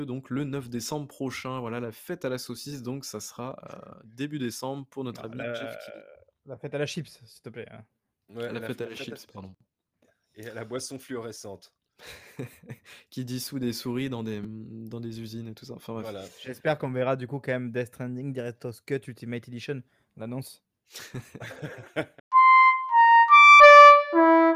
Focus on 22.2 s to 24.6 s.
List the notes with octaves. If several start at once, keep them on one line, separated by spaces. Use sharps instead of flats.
C6
A#5
D6
D5
E4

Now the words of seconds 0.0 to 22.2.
donc le 9 décembre prochain. Voilà, la fête à la saucisse, donc ça sera, heu, début décembre pour notre Ah, ami la... Jeff la fête à la chips, s'il te plaît. hein. Ouais, La fête à la fête chips, pardon. et à la boisson fluorescente. Qui dissout des souris dans des, dans des usines et tout ça. Enfin bref. Voilà. J'espère qu'on verra du coup quand même Death Stranding Director's Cut Ultimate Edition, l'annonce.